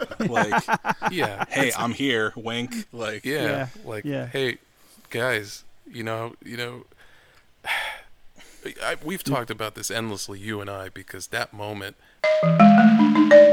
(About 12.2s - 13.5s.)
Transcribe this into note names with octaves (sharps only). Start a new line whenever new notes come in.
D#5
E3
G#3
A3
D4
D#4
D5